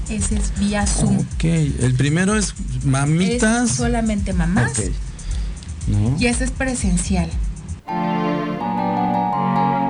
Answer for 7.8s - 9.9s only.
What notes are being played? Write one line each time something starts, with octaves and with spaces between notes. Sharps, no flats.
D3 F3 A3 D4 F4 G5 A5
A#2 F#3 B3 D4 G#5 A#5
G5 A5
F#5 G#5
G#5 A#5
C#3 F#3 A#3 A#5 C6
G#5 A#5